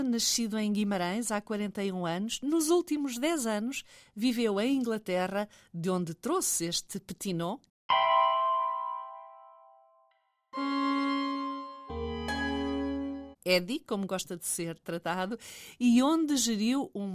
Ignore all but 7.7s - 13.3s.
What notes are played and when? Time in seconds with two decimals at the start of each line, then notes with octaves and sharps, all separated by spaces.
7.90 E5 G5 B5 C6
10.55 C#4 C6
11.90 D#2 A#3 G#4 G5 B5
12.28 C#4 G#5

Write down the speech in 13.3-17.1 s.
Eddie, como gosta de ser tratado, e onde geriu um